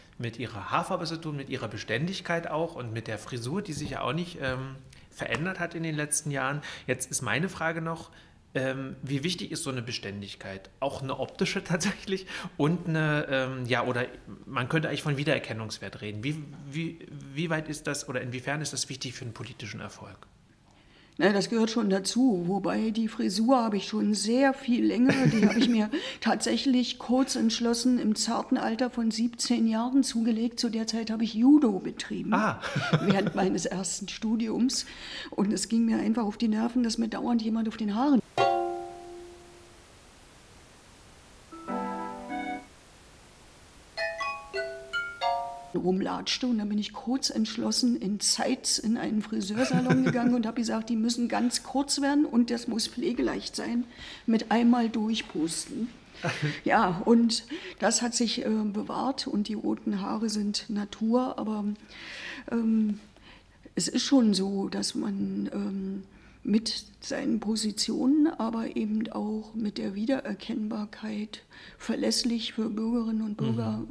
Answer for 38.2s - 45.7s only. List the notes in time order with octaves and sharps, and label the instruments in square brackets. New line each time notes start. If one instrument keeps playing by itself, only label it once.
[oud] F4 [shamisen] G4 C#5
[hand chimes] E4 E6
[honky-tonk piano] G3 B3 [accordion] E4 [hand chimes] A5 E6
[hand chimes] C#4 D#4 G#6 [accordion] F#5
[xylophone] E5 G#5 A6 A#6
G#5 C#6 B6
G4 E5 F#6
F6 C#7 F#7
C#5 F5 F#5 A#5 D6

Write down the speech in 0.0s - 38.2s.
mit Ihrer Haarfarbe zu tun, mit Ihrer Beständigkeit auch und mit der Frisur, die sich ja auch nicht ähm, verändert hat in den letzten Jahren. Jetzt ist meine Frage noch, ähm, wie wichtig ist so eine Beständigkeit? Auch eine optische tatsächlich und eine, ähm, ja, oder man könnte eigentlich von Wiedererkennungswert reden. Wie, wie, wie weit ist das oder inwiefern ist das wichtig für einen politischen Erfolg? Na, das gehört schon dazu. Wobei die Frisur habe ich schon sehr viel länger. Die habe ich mir tatsächlich kurz entschlossen im zarten Alter von 17 Jahren zugelegt. Zu der Zeit habe ich Judo betrieben. Ah. während meines ersten Studiums. Und es ging mir einfach auf die Nerven, dass mir dauernd jemand auf den Haaren